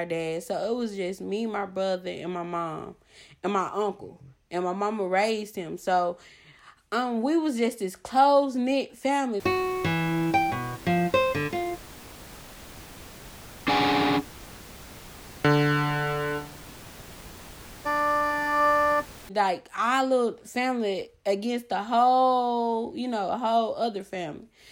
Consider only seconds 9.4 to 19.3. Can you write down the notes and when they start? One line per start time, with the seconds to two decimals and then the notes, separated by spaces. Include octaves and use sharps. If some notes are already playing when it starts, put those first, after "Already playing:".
9.45 F#4
9.84 E3
10.34 G5
10.52 B2
10.87 F3
11.14 C5
11.35 D3
11.53 F4
13.68 C#4 D4 G#4 D5 F#5 G#5
15.44 D3
17.85 D4 D5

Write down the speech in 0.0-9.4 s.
dad. So it was just me, my brother, and my mom, and my uncle. And my mama raised him. So, um we was just this close knit family,